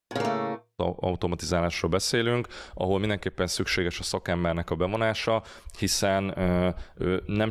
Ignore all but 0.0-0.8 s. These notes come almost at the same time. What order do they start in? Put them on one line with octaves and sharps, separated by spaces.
A2 C#3 A#3 A3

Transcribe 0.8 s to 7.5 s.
automatizálásról beszélünk, ahol mindenképpen szükséges a szakembernek a bevonása, hiszen eh, nem